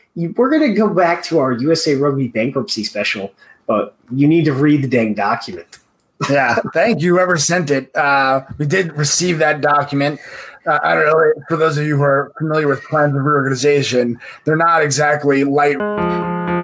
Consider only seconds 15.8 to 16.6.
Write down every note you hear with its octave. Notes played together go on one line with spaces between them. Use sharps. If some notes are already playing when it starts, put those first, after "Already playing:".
Already playing: G#3
F3
F3
F3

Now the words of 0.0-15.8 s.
You, we're going to go back to our USA Rugby bankruptcy special, but you need to read the dang document yeah, thank you, whoever sent it. Uh, we did receive that document. Uh, I don't know. For those of you who are familiar with plans of reorganization, they're not exactly light